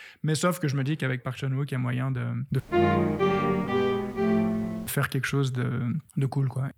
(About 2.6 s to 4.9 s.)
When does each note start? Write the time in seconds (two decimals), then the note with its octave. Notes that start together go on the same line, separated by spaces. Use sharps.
2.71 F#2 D#3 G#3 F4
3.20 G2 D3 F#3 A#3 G4
3.67 B2 G#3 B3 G4
4.16 A2 F3 A3 G4